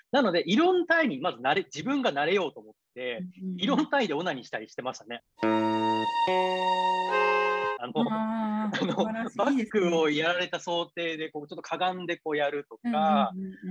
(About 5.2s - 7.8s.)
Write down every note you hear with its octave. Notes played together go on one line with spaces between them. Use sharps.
A2 A#5
F#3
G#4 C5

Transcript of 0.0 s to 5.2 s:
なので、いろん体位にまず慣れ、自分が慣れようと思って、いろん体位でオナニーしたりしてましたね。